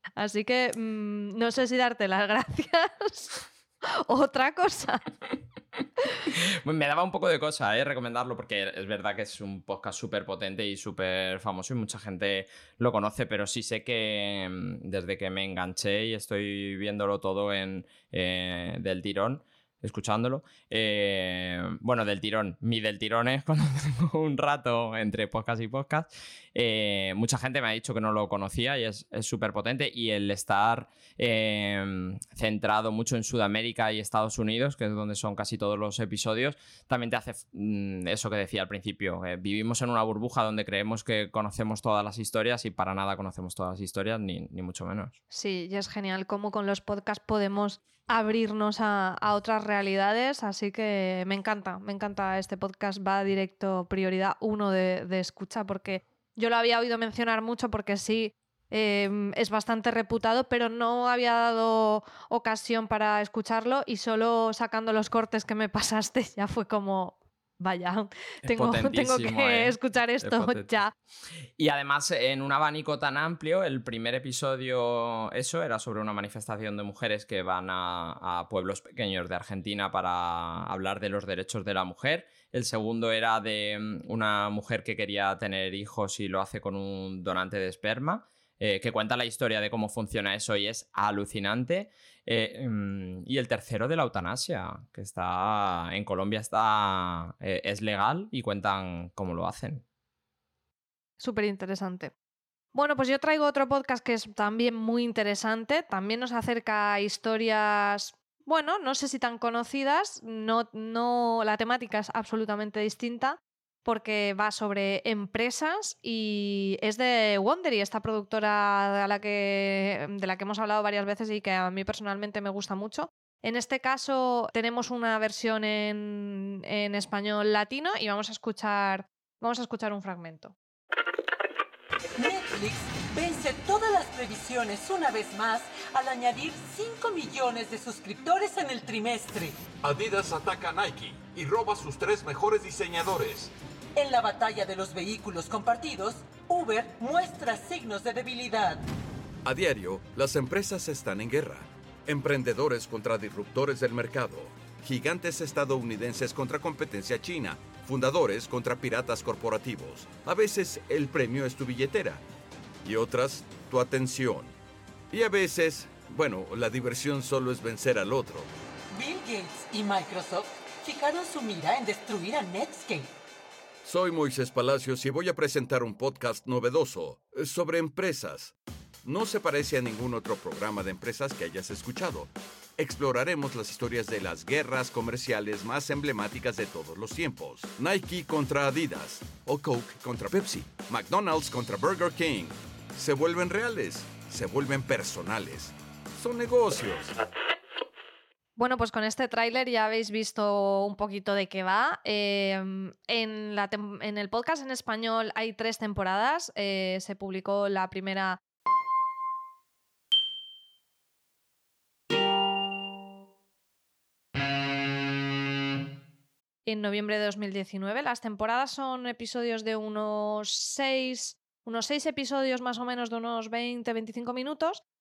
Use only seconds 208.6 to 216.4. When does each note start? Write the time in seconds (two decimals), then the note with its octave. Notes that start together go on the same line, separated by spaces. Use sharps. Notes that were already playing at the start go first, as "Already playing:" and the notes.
208.66 C6
210.12 G7
212.10 G3 A#4 F7
214.35 C#3 F5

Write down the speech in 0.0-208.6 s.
Así que mm, no sé si darte las gracias otra cosa. Me daba un poco de cosa, ¿eh? Recomendarlo, porque es verdad que es un podcast súper potente y súper famoso y mucha gente lo conoce, pero sí sé que mm, desde que me enganché y estoy viéndolo todo en, eh, del tirón, escuchándolo, eh, bueno, del tirón, mi del tirón es cuando tengo un rato entre podcast y podcast, eh, mucha gente me ha dicho que no lo conocía y es súper potente y el estar eh, centrado mucho en Sudamérica y Estados Unidos, que es donde son casi todos los episodios, también te hace mm, eso que decía al principio. vivimos en una burbuja donde creemos que conocemos todas las historias y para nada conocemos todas las historias, ni, ni mucho menos. Sí, y es genial cómo con los podcasts podemos abrirnos a, a otras realidades, así que me encanta, me encanta este podcast, va directo prioridad uno de, escucha, porque yo lo había oído mencionar mucho porque sí, eh, es bastante reputado, pero no había dado ocasión para escucharlo y solo sacando los cortes que me pasaste ya fue como, vaya, tengo, tengo que ¿eh? escuchar Es esto ya. Y además, en un abanico tan amplio, el primer episodio, eso, era sobre una manifestación de mujeres que van a, a pueblos pequeños de Argentina para hablar de los derechos de la mujer. El segundo era de mm, una mujer que quería tener hijos y lo hace con un donante de esperma. Eh, que cuenta la historia de cómo funciona eso y es alucinante. Eh, mm, y el tercero de la eutanasia, que está en Colombia está eh, es legal y cuentan cómo lo hacen. Súper interesante. Bueno, pues yo traigo otro podcast que es también muy interesante. También nos acerca a historias, bueno, no sé si tan conocidas. No, no, la temática es absolutamente distinta porque va sobre empresas y es de Wondery, esta productora de la que, de la que hemos hablado varias veces y que a mí personalmente me gusta mucho. En este caso tenemos una versión en, en español latino y vamos a escuchar, vamos a escuchar un fragmento. Netflix vence todas las previsiones una vez más al añadir 5 millones de suscriptores en el trimestre. Adidas ataca a Nike y roba sus tres mejores diseñadores. En la batalla de los vehículos compartidos, Uber muestra signos de debilidad. A diario, las empresas están en guerra. Emprendedores contra disruptores del mercado. Gigantes estadounidenses contra competencia china. Fundadores contra piratas corporativos. A veces el premio es tu billetera. Y otras, tu atención. Y a veces, bueno, la diversión solo es vencer al otro. Bill Gates y Microsoft fijaron su mira en destruir a Netscape. Soy Moisés Palacios y voy a presentar un podcast novedoso eh, sobre empresas. No se parece a ningún otro programa de empresas que hayas escuchado. Exploraremos las historias de las guerras comerciales más emblemáticas de todos los tiempos. Nike contra Adidas, o Coke contra Pepsi, McDonald's contra Burger King. Se vuelven reales, se vuelven personales. Son negocios. Bueno, pues con este tráiler ya habéis visto un poquito de qué va. Tem- en el podcast en español hay tres temporadas. Eh, se publicó la primera